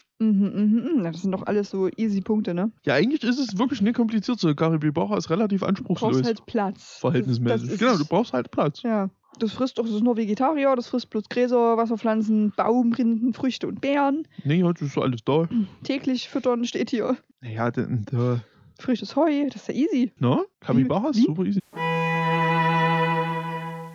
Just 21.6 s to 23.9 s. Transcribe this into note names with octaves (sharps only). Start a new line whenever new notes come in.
E3 B4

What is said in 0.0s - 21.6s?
Mhm, mhm, mhm. Das sind doch alles so easy Punkte, ne? Ja, eigentlich ist es wirklich nicht kompliziert. So, Capybara ist relativ Du anspruchslos. brauchst halt Platz. verhältnismäßig. Das, das genau, du brauchst halt Platz. Ja. Das frisst doch, das ist nur Vegetarier, das frisst bloß Gräser, Wasserpflanzen, Baumrinden, Früchte und Beeren. Nee, heute ist so alles da. Täglich füttern steht hier. Naja, denn, da, Frisches Heu, das ist ja easy. na, ist wie, super easy.